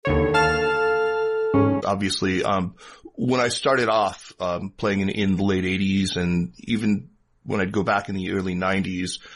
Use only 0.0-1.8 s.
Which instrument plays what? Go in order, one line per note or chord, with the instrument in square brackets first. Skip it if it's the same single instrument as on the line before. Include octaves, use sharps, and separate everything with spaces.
[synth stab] D#2 D3 C#5 [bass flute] A4
[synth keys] F5 A5 F6
[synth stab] G#2 [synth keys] C#4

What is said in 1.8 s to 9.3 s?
Obviously, um, when I started off um, playing in, in the late '80s, and even when I'd go back in the early '90s,